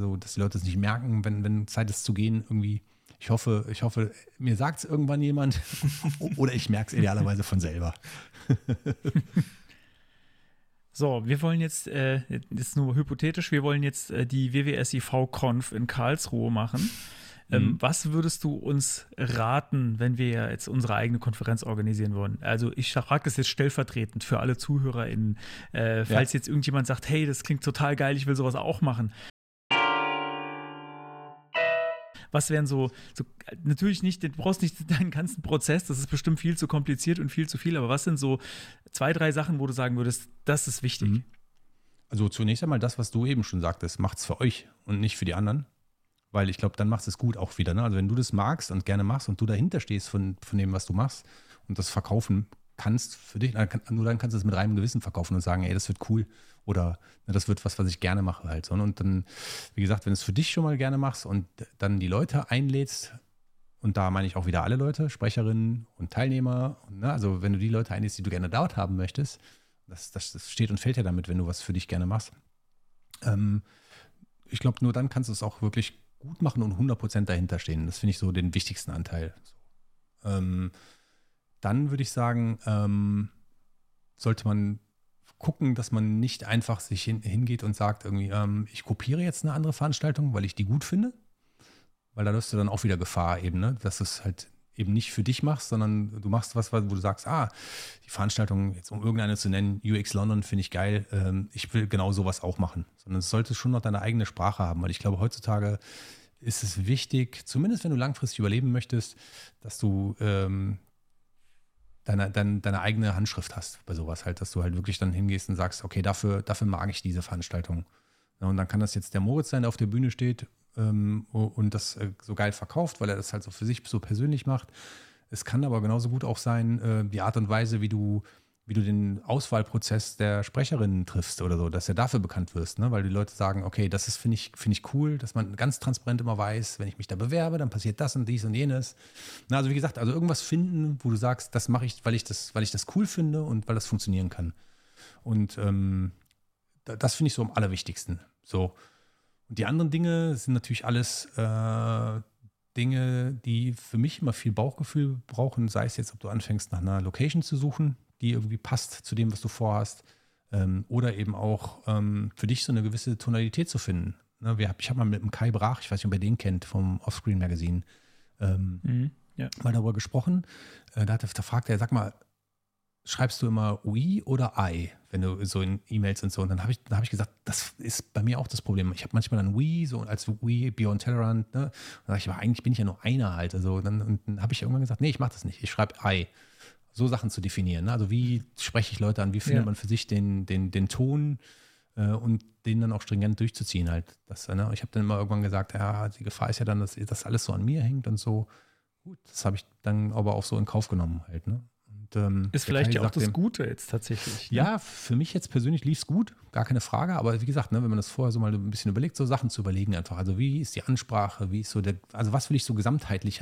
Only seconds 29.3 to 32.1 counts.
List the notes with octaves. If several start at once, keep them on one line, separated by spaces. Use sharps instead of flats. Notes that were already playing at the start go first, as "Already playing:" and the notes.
D3 C#4 F4 G4 A#4
B4 D#5 E5 B5